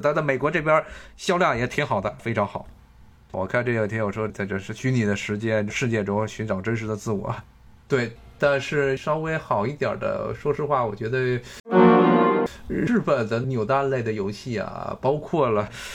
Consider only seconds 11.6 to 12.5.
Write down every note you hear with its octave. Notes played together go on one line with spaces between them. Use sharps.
F3 F#3 A#3 D4 F#4
D#3 F3 G3 B3 F4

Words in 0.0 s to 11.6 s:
但在美国这边销量也挺好的，非常好。我看这两天我说在这是虚拟的时间世界中寻找真实的自我，对。但是稍微好一点的，说实话，我觉得